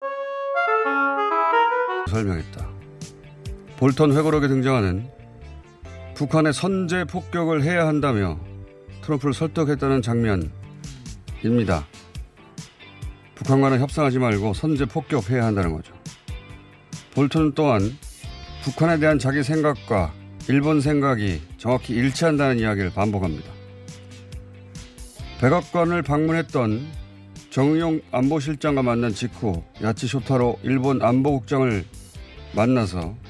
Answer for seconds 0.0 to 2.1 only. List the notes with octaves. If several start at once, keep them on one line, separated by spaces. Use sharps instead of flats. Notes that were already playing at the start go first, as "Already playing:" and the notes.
C#5
F5
A4
C#4
G#4
E4
A#4
B4
F#4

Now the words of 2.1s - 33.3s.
설명했다. 볼턴 회고록에 등장하는 북한의 선제 폭격을 해야 한다며 트럼프를 설득했다는 장면입니다. 북한과는 협상하지 말고 선제 폭격해야 한다는 거죠. 볼턴 또한 북한에 대한 자기 생각과 일본 생각이 정확히 일치한다는 이야기를 반복합니다. 백악관을 방문했던 정의용 안보실장과 만난 직후 야치 쇼타로 일본 안보국장을 만나서